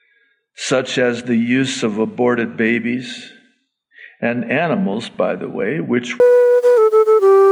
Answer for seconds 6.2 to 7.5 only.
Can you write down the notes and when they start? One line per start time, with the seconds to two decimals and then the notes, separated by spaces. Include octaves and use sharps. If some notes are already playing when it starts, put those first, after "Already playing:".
Already playing: B4
6.63 B4
6.77 A4
6.91 A4
7.06 A4
7.21 G4